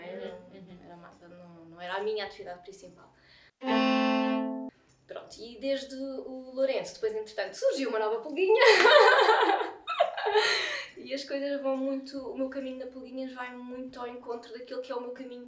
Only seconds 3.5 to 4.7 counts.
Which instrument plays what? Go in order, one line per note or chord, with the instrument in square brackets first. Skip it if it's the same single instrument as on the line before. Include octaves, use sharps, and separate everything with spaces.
[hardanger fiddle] A3 C4